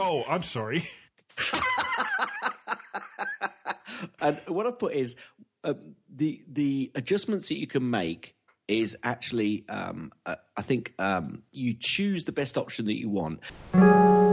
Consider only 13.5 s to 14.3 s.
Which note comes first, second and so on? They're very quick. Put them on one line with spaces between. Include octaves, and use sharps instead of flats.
F#3 G3 G#4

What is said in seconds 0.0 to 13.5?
Oh, I'm sorry. and what I put is um, the the adjustments that you can make is actually, um, uh, I think um, you choose the best option that you want,